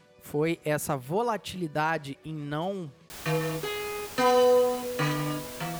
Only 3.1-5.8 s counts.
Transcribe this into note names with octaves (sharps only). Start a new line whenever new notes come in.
D#3
G#4
B3
D3
E3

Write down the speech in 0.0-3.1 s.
foi essa volatilidade em não